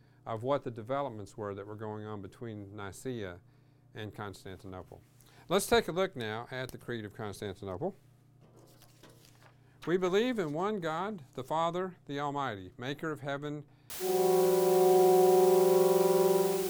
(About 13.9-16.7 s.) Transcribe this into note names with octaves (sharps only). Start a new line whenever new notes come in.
F3 G3 F#4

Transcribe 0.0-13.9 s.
of what the developments were that were going on between Nicaea and Constantinople. Let's take a look now at the Creed of Constantinople. We believe in one God, the Father, the Almighty, maker of heaven